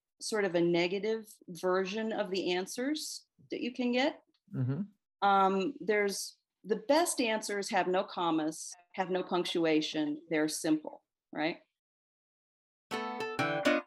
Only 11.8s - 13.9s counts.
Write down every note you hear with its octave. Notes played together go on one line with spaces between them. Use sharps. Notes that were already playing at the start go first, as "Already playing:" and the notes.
A3 B3 A4
A4
D3 E3 G5
B3 D4 F4 C#5 D#5